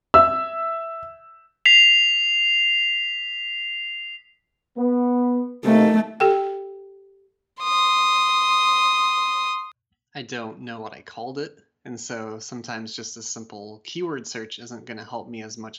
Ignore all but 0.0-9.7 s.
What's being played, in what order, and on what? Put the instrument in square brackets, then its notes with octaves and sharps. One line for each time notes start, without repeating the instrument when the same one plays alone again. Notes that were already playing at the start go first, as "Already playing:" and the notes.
[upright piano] E5 E6
[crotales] B6 C7 F7
[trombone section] B3
[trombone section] C3 A#3 D#4 [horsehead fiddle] A3
[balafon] G4 A4 G5
[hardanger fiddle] C6 D#6